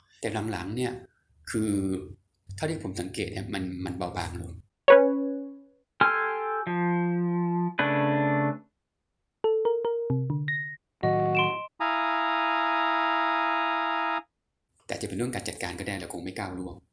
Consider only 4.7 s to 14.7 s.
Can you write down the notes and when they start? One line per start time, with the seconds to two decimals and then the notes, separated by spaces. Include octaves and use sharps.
4.88 C#4 B4 C#5
6.01 G4 A4 G#5 C6 F6
6.67 F3
7.79 C#3 A3 D4 B4
9.44 A4
9.65 A#4
9.85 A#4
10.10 C3
10.30 D3
10.48 A#6
11.03 A2 D#3 F#3 F#4 D#5
11.35 C6 D7 E7
11.80 E4 F5 G#5 A#5 D#6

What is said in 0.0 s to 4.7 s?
แต่หลังๆเนี่ยคือเท่าที่ผมสังเกตเนี่ยมันมันเบาบางลง